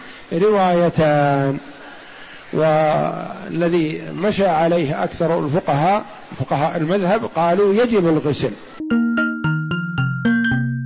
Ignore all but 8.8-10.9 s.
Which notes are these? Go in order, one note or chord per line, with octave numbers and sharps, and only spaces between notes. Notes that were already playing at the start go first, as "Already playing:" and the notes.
Already playing: D#4
A#3 F6
D#4 F6
D#3 F6
F3 F6
C3 F6
A#3 G6
G6
C3